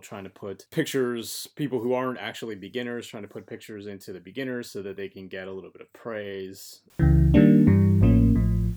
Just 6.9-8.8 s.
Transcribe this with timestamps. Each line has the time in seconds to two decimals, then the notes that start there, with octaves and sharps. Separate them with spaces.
6.99 C#2 C#3 E3
7.34 D#3 G3 A#3 D4
7.67 G2 E3 G3
8.01 A1 A2 F3 A#3 C#4
8.36 A1 A2 F3